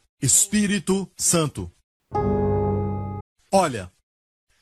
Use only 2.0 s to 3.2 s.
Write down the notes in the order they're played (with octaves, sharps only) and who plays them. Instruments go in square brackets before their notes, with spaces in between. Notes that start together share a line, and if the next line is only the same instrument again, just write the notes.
[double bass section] G1 C2 [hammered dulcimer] G#4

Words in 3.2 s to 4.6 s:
Olha,